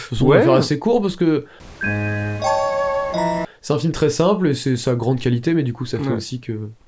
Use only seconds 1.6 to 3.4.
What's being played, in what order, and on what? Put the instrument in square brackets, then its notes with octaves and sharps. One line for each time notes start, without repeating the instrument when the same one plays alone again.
[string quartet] G#2 [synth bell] G6 G#6 D#7
[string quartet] C#5 [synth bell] D#5 G5 A5
[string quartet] E3 F3 [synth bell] D#5 A#5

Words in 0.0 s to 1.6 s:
On Ouais. va faire assez court parce que